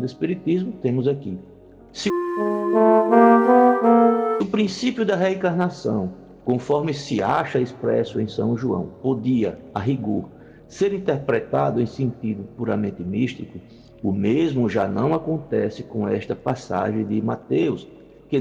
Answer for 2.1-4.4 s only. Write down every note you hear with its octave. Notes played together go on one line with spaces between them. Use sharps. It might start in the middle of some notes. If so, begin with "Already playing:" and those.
Already playing: F4
G#3
A3
A#3 G4
B3
A#3 A4